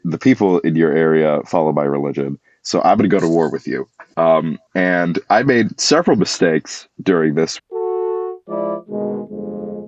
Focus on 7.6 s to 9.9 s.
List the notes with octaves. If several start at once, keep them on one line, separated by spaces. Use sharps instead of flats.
F#4 A4
F3 G#3 E4 D5
D2 B2 D#3 G#3
G1 F2 G#3